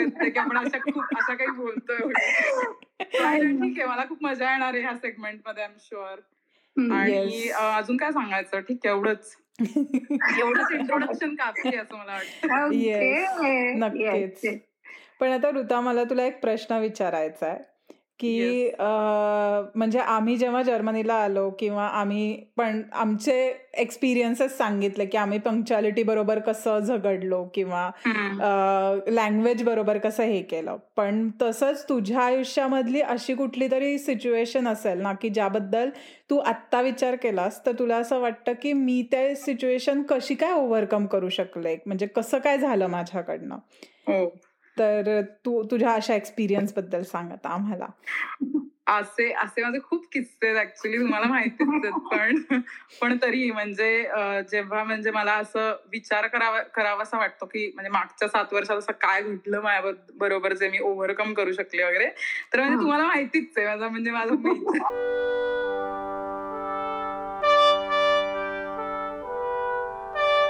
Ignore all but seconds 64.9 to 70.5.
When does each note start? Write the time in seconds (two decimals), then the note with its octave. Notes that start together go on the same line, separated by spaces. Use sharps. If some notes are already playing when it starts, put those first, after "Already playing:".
Already playing: B3 D4 G4 B4
65.62 G3 D4 G4
66.52 A4
67.42 G3 D4 G4 D5
67.87 D5
68.33 G4
68.77 A4
69.23 A3 G4 B4
70.13 D5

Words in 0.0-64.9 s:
येते की आपण अशा खूप अशा काही बोलतोय ठीक आहे. मला खूप मजा येणार आहे ह्या सेगमेंटमध्ये आय एम शुअर आणि अजून काय सांगायचं? ठीक आहे एवढंच. एवढंच इंट्रोडक्शन काफी असं मला वाटतं. नक्कीच. पण आता ऋता मला तुला एक प्रश्न विचारायचा आहे की म्हणजे आम्ही जेव्हा जर्मनीला आलो किंवा आम्ही पण आमचे एक्सपिरियन्सेस सांगितले की आम्ही पंक्च्युअलिटी बरोबर कसं झगडलो किंवा लँग्वेज बरोबर कसं हे केलं. पण तसंच तुझ्या आयुष्यामधली अशी कुठली तरी सिच्युएशन असेल ना की ज्याबद्दल तू आत्ता विचार केलास तर तुला असं वाटतं की मी त्या सिच्युएशन कशी काय ओव्हरकम करू शकले? म्हणजे कसं काय झालं माझ्याकडनं? हो. तर तू तुझ्या अशा एक्सपिरियन्सबद्दल सांगत आम्हाला. असे असे माझे खूप किस्से आहेत ऍक्च्युली तुम्हाला माहितीच आहेत पण. पण तरी म्हणजे जेव्हा म्हणजे मला असं विचार करावा करावासा वाटतो की म्हणजे मागच्या सात वर्षात असं काय घडलं माझ्या बरोबर जे मी ओव्हरकम करू शकले वगैरे. तर म्हणजे तुम्हाला माहितीच आहे माझा म्हणजे माझा